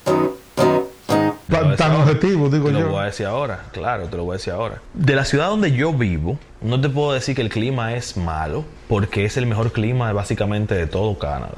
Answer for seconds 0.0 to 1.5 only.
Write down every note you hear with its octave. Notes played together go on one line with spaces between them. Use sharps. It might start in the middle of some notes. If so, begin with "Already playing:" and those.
F#2 D#3 F#3 B3 D#4
F#2 D#3 F#3 B3 D#4
G#2 D#3 G#3 D#4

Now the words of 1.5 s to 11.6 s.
te lo Tan- tan ahora. objetivo, digo Te lo yo. voy a decir ahora, claro, te lo voy a decir ahora. De la ciudad donde yo vivo, no te puedo decir que el clima es malo, porque es el mejor clima básicamente de todo Canadá.